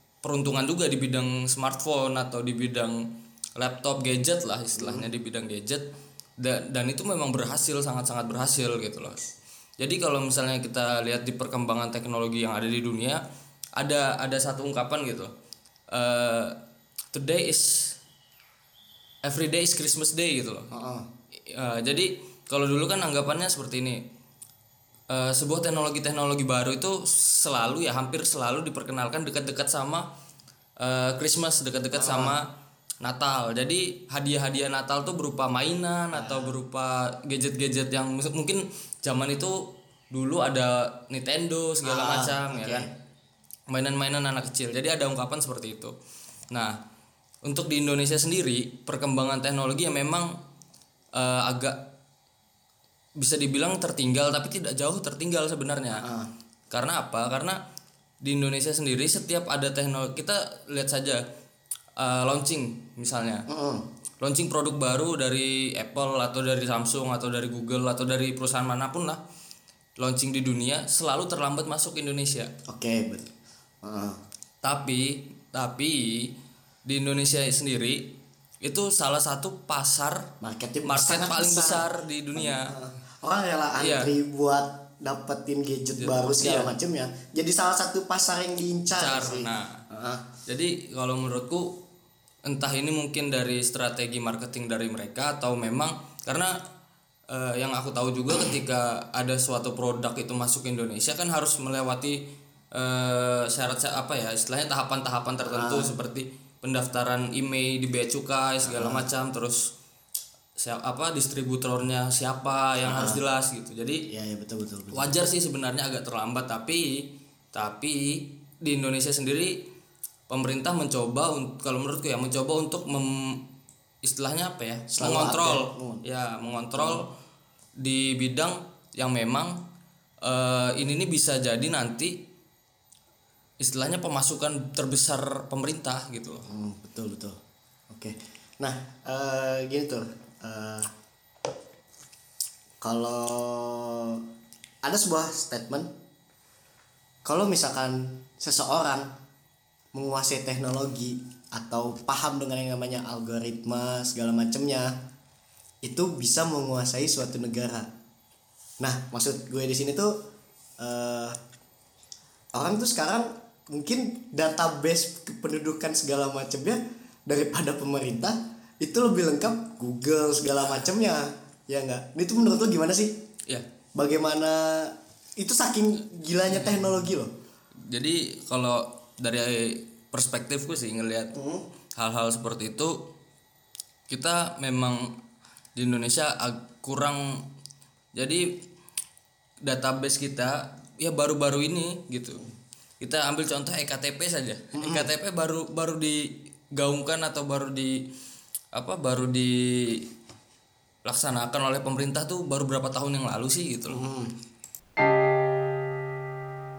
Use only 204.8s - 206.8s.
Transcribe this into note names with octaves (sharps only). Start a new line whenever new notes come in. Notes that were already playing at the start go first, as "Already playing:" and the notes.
C#3 G4 D#5 A5 C7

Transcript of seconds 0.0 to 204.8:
peruntungan juga di bidang smartphone atau di bidang laptop gadget lah istilahnya di bidang gadget. Dan dan itu memang berhasil sangat-sangat berhasil gitu loh. Jadi kalau misalnya kita lihat di perkembangan teknologi yang ada di dunia ada ada satu ungkapan gitu. Eh, today is every day is Christmas day gitu loh. Heeh. Eh, jadi kalau dulu kan anggapannya seperti ini. Eh, sebuah teknologi-teknologi baru itu selalu ya hampir selalu diperkenalkan dekat-dekat sama eh, Christmas dekat-dekat sama Natal jadi hadiah-hadiah Natal tuh berupa mainan atau berupa gadget-gadget yang mungkin zaman itu dulu ada Nintendo segala Ah, macam ya oke. kan mainan-mainan anak kecil. Jadi ada ungkapan seperti itu. Nah, untuk di Indonesia sendiri perkembangan teknologi yang memang eh, agak bisa dibilang tertinggal tapi tidak jauh tertinggal sebenarnya. Karena apa? Karena di Indonesia sendiri setiap ada teknologi kita lihat saja eh, launching misalnya. Heeh. Launching produk baru dari Apple atau dari Samsung atau dari Google atau dari perusahaan mana pun lah launching di dunia selalu terlambat masuk Indonesia. Oke, betul. Heeh. Tapi tapi di Indonesia sendiri itu salah satu pasar Marketnya market sangat paling besar. besar di dunia. Orang rela Iya. antri buat dapetin gadget baru segala iya. macam ya. Jadi salah satu pasar yang diincar Car. sih. Nah, Heeh. jadi kalau menurutku entah ini mungkin dari strategi marketing dari mereka atau memang karena eh, yang aku tahu juga ketika ada suatu produk itu masuk ke Indonesia kan harus melewati eh, syarat apa ya istilahnya tahapan-tahapan tertentu seperti pendaftaran email di bea cukai segala macam terus siapa apa distributornya siapa yang harus jelas gitu. Jadi Iya, iya betul betul betul. wajar sih sebenarnya agak terlambat tapi tapi di Indonesia sendiri pemerintah mencoba kalau menurutku ya mencoba untuk mem, istilahnya apa ya Selalu mengontrol update. ya mengontrol di bidang yang memang eh, ini nih bisa jadi nanti istilahnya pemasukan terbesar pemerintah gitu loh Hmm, betul betul. Oke. Nah, eh gini tuh. eh, kalau ada sebuah statement kalau misalkan seseorang menguasai teknologi atau paham dengan yang namanya algoritma segala macamnya itu bisa menguasai suatu negara. Nah, maksud gue di sini tuh eh orang tuh sekarang mungkin database kependudukan segala macamnya daripada pemerintah itu lebih lengkap Google segala macamnya. Ya enggak itu menurut lo gimana sih? Ya. Bagaimana? Itu saking gilanya teknologi loh jadi kalau dari perspektifku sih ngelihat hal-hal seperti itu. Kita memang di Indonesia kurang jadi database kita ya baru-baru ini gitu. Kita ambil contoh ektp saja. Ektp baru baru digaungkan atau baru di apa baru dilaksanakan oleh pemerintah tuh baru berapa tahun yang lalu sih gitu loh.